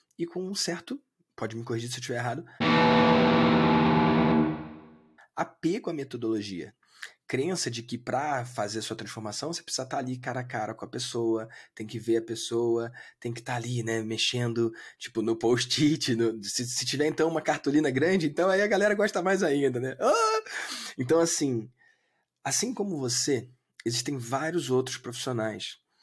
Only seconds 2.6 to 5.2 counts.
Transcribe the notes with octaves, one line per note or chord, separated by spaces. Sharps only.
D#2 E3